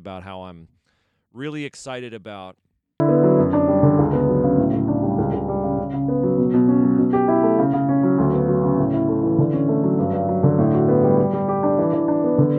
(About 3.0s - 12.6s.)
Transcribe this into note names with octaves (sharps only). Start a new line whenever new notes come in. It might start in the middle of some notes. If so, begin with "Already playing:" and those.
Already playing: D3 E4
B3
F#3
F#2
D4
G3
D3
C#2
B3
F#3
C#3
A2
A2
D4
G3
C#2
C#2
G3
C#3
C#3
C#3
B3
F#3
B2
B2
C#4
F#3
B2
G4
E4
A3
C#3
C#3
C#4
F#3
D2
B3
F#3
C#3
A2
E4
A3
E3
D3
C#4
A3
F#3
G2
G2
F#3
D3
A2
F#4
B3
G3
G3
G3
G4
D4
E3
E3
D4
B3
D3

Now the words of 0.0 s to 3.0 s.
about how I'm really excited about